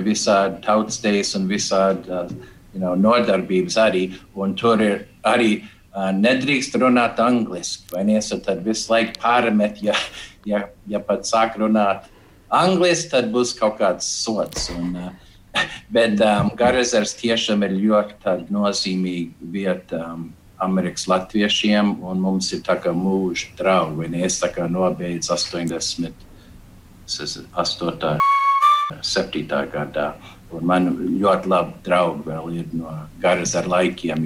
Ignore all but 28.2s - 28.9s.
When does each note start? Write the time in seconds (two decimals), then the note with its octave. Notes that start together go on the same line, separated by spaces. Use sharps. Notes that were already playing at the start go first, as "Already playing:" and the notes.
Already playing: C#6
28.61 D6